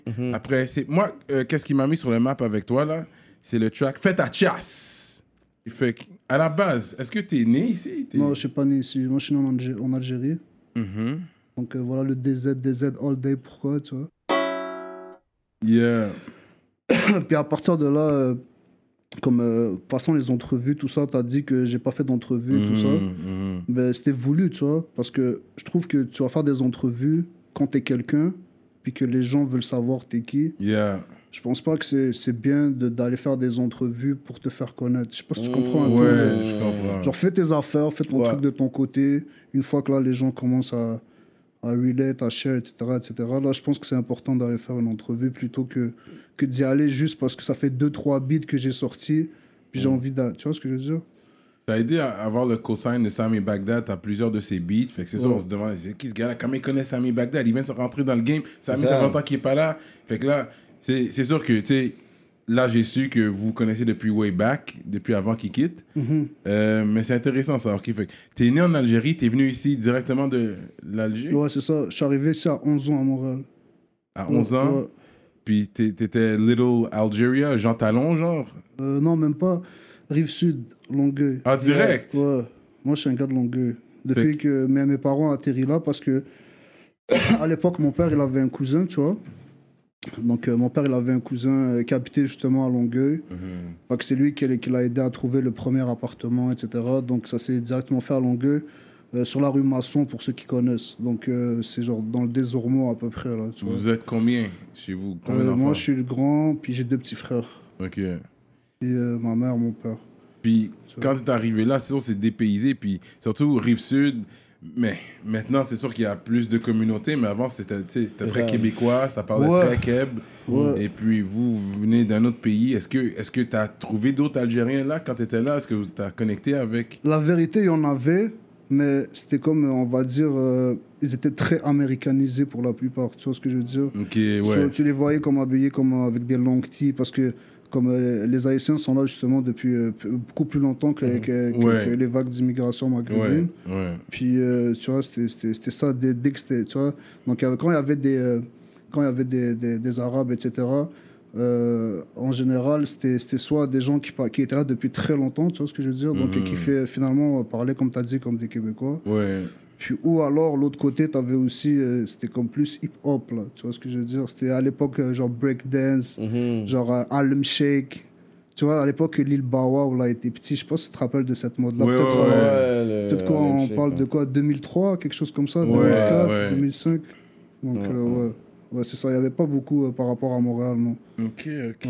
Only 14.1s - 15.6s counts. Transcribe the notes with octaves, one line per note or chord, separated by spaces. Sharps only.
F#3 C#4 E4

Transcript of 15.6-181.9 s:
Yeah. Puis à partir de là, euh, comme euh, passant les entrevues, tout ça, t'as dit que j'ai pas fait d'entrevue, tout ça. Mhm. Ben, c'était voulu, tu vois. Parce que je trouve que tu vas faire des entrevues quand t'es quelqu'un, puis que les gens veulent savoir t'es qui. Yeah. Je pense pas que c'est bien de- d'aller faire des entrevues pour te faire connaître. Je sais pas si tu comprends un Ouais, peu. je comprends. Genre, fais tes affaires, fais ton Ouais. truc de ton côté. Une fois que là, les gens commencent à, à relate, à share, etc., etc., là, je pense que c'est important d'aller faire une entrevue plutôt que, que d'y aller juste parce que ça fait 2-3 beats que j'ai sortis. Puis j'ai envie de. Tu vois ce que je veux dire? Ça a aidé à avoir le cosign de Sami Baghdad à plusieurs de ses beats. Fait que c'est ça, Ouais. on se demande, c'est qui ce gars-là? Comment il connaît Sami Baghdad? Il vient de se rentrer dans le game. Sami, ça ça. fait longtemps qu'il est pas là. Fait que là, c'est c'est sûr que, tu sais, là, j'ai su que vous connaissez depuis way back, depuis avant qu'il quitte. Mhm. Euh, mais c'est intéressant ça. Ok, fait t'es né en Algérie, t'es venu ici directement de l'Algérie? Ouais, c'est ça. Je suis arrivé ici à 11 ans à Montréal. à 11 ans? Ouais. Puis t'étais Little Algeria, Jean Talon, genre? Euh, non, même pas. Rive Sud, Longueuil. Ah, direct? Ouais. Moi, je suis un gars de Longueuil. Depuis Fait que mes, mes parents ont atterri là, parce que à l'époque, mon père, il avait un cousin, tu vois. Donc, euh, mon père, il avait un cousin euh, qui habitait justement à Longueuil. Que c'est lui qui, qui l'a aidé à trouver le premier appartement, etc. Donc, ça s'est directement fait à Longueuil, euh, sur la rue Masson, pour ceux qui connaissent. Donc, c'est genre dans le désormais à peu près, là, tu vois. Vous êtes combien chez vous? Combien moi, je suis le grand, puis j'ai deux petits frères. Ok. Et ma mère, mon père. Puis quand tu es arrivé là, c'est sûr c'est dépaysé, puis surtout rive sud. Mais maintenant, c'est sûr qu'il y a plus de communautés, mais avant c'était très québécois, ça parlait Ouais. très keb. Ouais. Et puis vous, vous venez d'un autre pays. Est-ce que tu as trouvé d'autres Algériens là quand tu étais là? Est-ce que tu as connecté avec? La vérité, il y en avait, mais c'était comme, euh, on va dire, euh, ils étaient très américanisés pour la plupart. Tu vois ce que je veux dire? Ok, ouais. So, Tu les voyais comme habillés comme euh, avec des longs tees parce que comme euh, les Haïtiens sont là justement depuis euh, beaucoup plus longtemps que, que- que- Ouais. que les vagues d'immigration ouais, maghrébine. ouais. Puis, euh, tu vois, c'était- ça dès, dès que c'était, tu vois. Donc, quand il y avait des, quand il y avait des, des, des Arabes, etc., euh, en général, c'était soit des gens qui, qui étaient là depuis très longtemps, tu vois ce que je veux dire, donc et qui fait, finalement parlaient, comme tu as dit, comme des Québécois. Ouais. Puis, ou alors, l'autre côté, tu avais aussi, euh, c'était comme plus hip-hop, là, tu vois ce que je veux dire? C'était à l'époque, euh, genre breakdance, Mhm. genre euh, Harlem Shake. Tu vois, à l'époque, Lil Bawa, où là, était petit, je sais pas si tu te rappelles de cette mode-là. Peut-être ouais, euh, Ouais, le- Peut-être quoi, Harlem on Shake, parle ouais. de quoi? 2003, quelque chose comme ça, Ouais, 2004, ouais. 2005. Donc, Ouais, ouais. C'est ça. Il n'y avait pas beaucoup euh, par rapport à Montréal, non. Ok, ok.